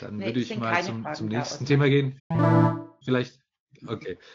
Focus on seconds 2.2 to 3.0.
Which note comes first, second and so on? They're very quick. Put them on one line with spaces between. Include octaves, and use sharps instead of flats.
E3 A#2 D4 E4